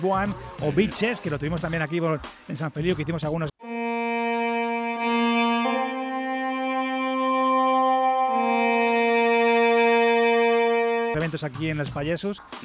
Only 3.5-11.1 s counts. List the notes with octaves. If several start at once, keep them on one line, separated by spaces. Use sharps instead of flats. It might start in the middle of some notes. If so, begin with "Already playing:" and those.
A#3
A#3
C4
A#3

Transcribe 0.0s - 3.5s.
One o Bitches, que lo tuvimos también aquí por- en San Feliu, que hicimos algunos